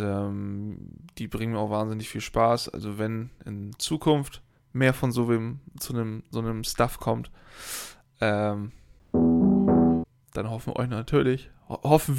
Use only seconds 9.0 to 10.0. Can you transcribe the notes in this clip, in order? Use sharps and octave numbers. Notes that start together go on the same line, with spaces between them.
E2
G3
E2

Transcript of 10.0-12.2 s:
dann hoffen wir euch natürlich, ho hoffen